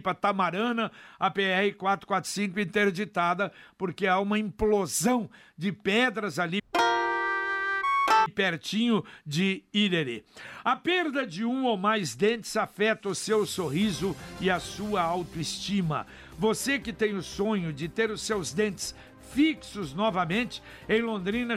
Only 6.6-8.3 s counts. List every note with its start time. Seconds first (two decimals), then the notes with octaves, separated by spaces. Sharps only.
6.75 F4 G4 A#4
7.83 C#6
8.08 G3 G4 A4